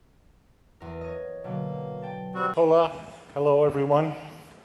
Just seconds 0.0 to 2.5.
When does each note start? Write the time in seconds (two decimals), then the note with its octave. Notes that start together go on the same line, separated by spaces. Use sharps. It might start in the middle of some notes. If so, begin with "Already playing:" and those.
0.80 E2 A#4
1.01 C#5 D#5
1.44 B2 D3 F#3 A#3
2.02 G5 A5
2.34 G3 C4 F#4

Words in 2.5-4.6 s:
Hola. Hello, everyone.